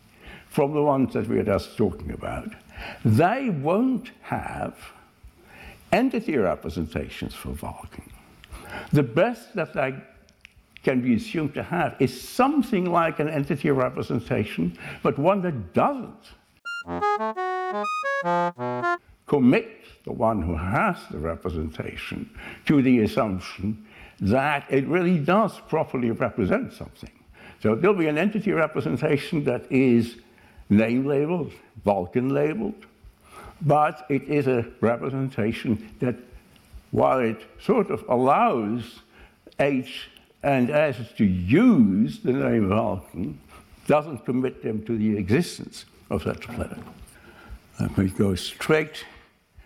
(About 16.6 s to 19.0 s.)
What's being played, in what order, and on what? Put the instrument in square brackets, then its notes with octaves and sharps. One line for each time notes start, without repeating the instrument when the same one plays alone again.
[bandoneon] F6
F2
G#4
A3
F#4
G#3
D#6
C#5
F3
B2
F4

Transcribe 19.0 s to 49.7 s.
commit the one who has the representation to the assumption that it really does properly represent something. So there'll be an entity representation that is name labeled, Vulcan labeled, but it is a representation that, while it sort of allows H and as to use the name Vulcan, doesn't commit them to the existence of such a planet. Let me go straight